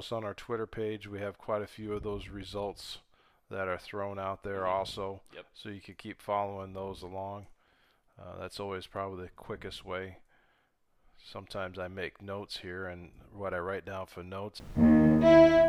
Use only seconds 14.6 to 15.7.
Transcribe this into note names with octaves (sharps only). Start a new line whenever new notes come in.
D#2
E4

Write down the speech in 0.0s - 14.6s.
us on our Twitter page, we have quite a few of those results that are thrown out there also. Mm-hmm. Yep. So you could keep following those along. Uh, that's always probably the quickest way. Sometimes I make notes here, and what I write down for notes,